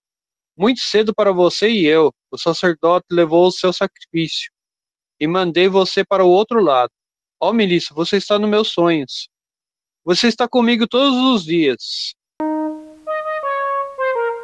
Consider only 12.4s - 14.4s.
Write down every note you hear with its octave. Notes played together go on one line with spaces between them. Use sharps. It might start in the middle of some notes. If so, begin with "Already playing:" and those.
Already playing: D#4
D#5
D#5
C#5
C5
A#4